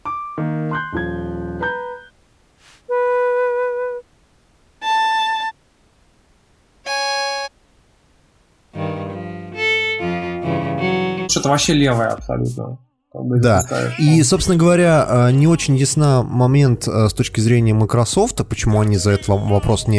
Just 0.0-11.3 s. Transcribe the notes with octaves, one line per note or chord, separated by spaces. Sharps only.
D6
D#3 A#3
C6 F#6 G6
D#1 F3 G#6
B4 A#5 G6
B4
A5
C#5 G#5
G2 D#3
F3
A4
F2 F3 F4
G2 C#3 E3
F#3